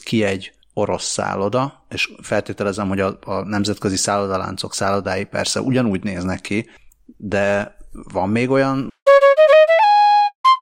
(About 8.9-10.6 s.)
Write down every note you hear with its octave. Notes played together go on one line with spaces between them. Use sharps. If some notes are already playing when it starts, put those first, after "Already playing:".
C#5
C#5
D#5
C#5
D#5
E5
A5
G#5
C6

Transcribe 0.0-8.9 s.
ki egy orosz szálloda, és feltételezem, hogy a, a nemzetközi szállodaláncok szállodái persze ugyanúgy néznek ki, de van még olyan